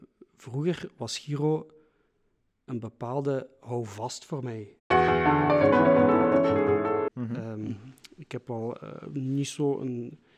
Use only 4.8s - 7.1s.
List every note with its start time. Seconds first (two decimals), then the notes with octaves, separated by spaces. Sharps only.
4.90 E2 F#4 F#5
5.08 E2
5.26 D3
5.44 E2
5.50 D5
5.61 G#2 C#4 C#5
5.72 B3 B4
5.79 E3
5.85 C#4 C#5
5.96 G#2 B3 B4
6.09 E3 A4
6.20 C#4 C#5
6.32 E3 C#4 C#5
6.44 A4
6.49 G#2
6.56 G#4
6.67 G#2 G#4
6.85 A4